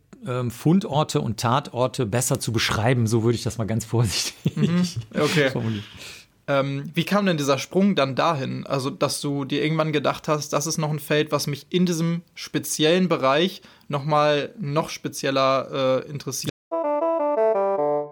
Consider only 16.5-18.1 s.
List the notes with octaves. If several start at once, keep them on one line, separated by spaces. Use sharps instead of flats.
E4
D4
E4
D4
A3
G3
D3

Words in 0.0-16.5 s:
ähm, Fundorte und Tatorte besser zu beschreiben, so würde ich das mal ganz vorsichtig mhm. okay. formulieren. Ähm, wie kam denn dieser Sprung dann dahin? Also, dass du dir irgendwann gedacht hast, das ist noch ein Feld, was mich in diesem speziellen Bereich noch mal noch spezieller äh, interessiert.